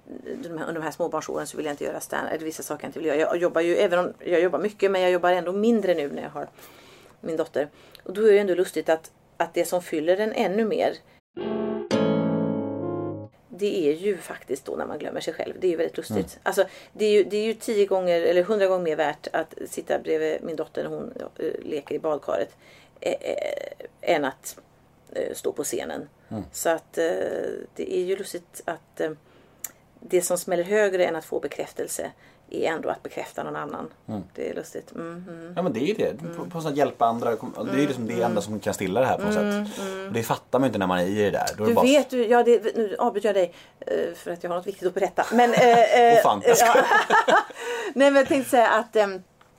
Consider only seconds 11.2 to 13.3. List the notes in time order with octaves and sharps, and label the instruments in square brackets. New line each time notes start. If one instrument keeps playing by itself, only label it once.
[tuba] F#1 [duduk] A3 [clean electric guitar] F4 G4 G#4
[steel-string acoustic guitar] G#2 C#4 [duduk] E3 [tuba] A3 [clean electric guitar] C4 E4 A4
[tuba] D#3 [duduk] F4